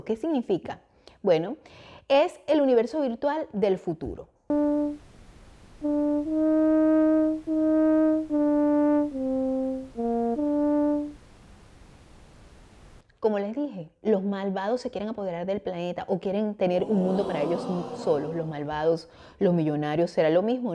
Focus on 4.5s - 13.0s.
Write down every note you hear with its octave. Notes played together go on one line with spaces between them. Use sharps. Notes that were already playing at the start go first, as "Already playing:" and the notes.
Already playing: D4
D4
D#4
D#4
D4
C4
A#3
D4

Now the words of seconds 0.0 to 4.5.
¿Qué significa? Bueno, es el universo virtual del futuro.